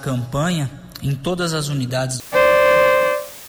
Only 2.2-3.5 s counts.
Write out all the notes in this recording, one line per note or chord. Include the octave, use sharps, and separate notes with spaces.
C5 D5